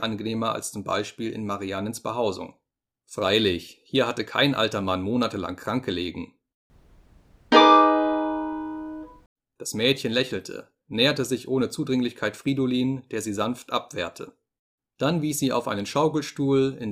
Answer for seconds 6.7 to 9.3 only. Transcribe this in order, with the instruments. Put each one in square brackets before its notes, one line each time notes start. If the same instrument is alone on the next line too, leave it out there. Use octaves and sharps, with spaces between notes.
[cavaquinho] D#4 G#4 B4 D6